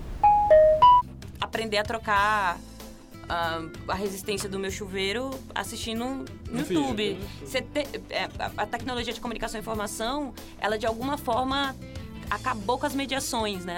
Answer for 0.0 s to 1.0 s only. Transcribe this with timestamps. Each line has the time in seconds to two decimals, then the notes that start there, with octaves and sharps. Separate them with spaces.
0.23 G#5
0.51 D#5
0.82 B5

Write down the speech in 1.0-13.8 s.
aprender a trocar ah, a resistência do meu chuveiro assistindo no YouTube. te- é, a, a tecnologia de comunicação e informação, ela de alguma forma acabou com as mediações, né?